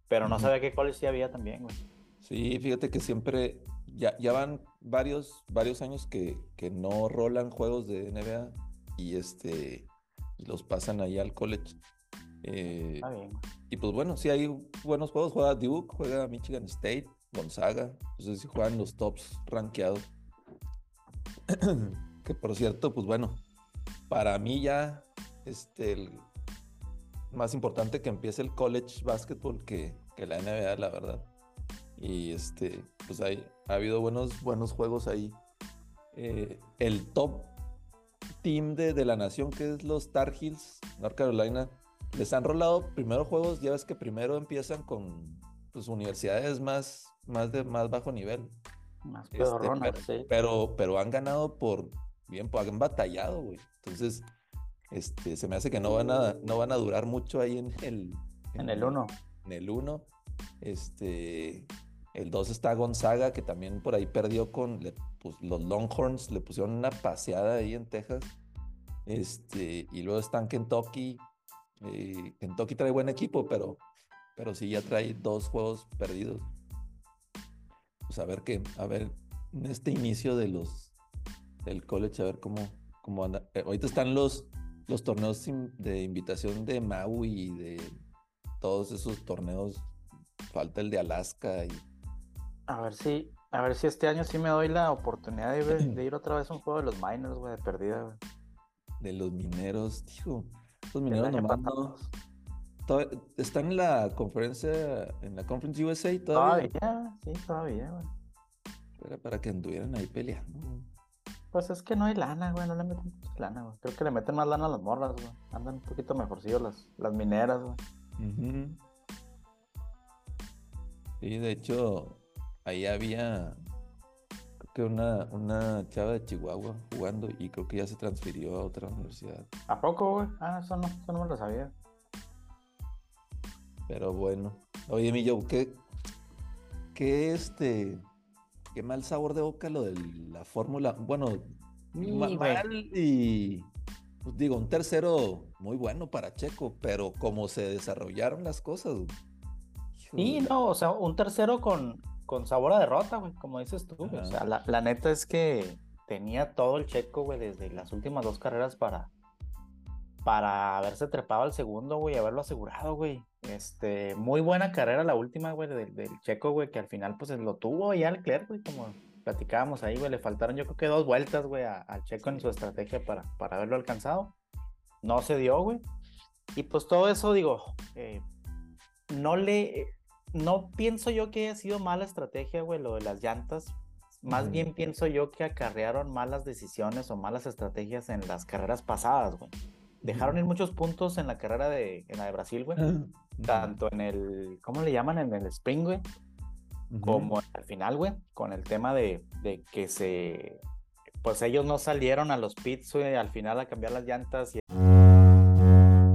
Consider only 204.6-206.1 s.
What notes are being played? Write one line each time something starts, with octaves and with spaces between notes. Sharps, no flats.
F#2
F#2